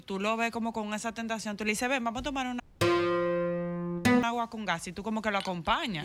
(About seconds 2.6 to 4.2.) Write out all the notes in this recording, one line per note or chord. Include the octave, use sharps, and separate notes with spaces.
F3
B3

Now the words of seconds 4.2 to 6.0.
agua con gas y tú como que lo acompañas.